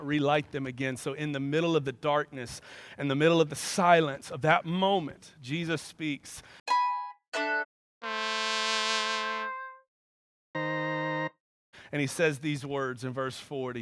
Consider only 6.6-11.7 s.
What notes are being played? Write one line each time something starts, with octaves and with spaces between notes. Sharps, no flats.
G#5 B5
D4 A4 E5 F#6
A3 C5
D#3 C5 A#5